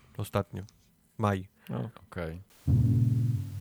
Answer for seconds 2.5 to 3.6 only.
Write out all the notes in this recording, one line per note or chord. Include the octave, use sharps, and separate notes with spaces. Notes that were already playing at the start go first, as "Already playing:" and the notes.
G2 A#2 C#3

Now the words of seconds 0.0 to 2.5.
Ostatnio. Maj. No, Okej.